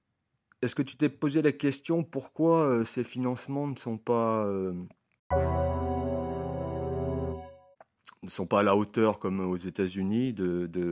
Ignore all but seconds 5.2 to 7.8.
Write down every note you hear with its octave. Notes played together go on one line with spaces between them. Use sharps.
E2 C3 C#5 F#5 B5